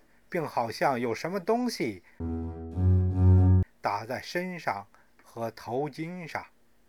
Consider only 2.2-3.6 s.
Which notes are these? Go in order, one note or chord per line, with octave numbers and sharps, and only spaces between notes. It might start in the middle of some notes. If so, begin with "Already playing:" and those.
Already playing: E2
F#2
F#2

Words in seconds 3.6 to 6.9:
打在身上和头巾上。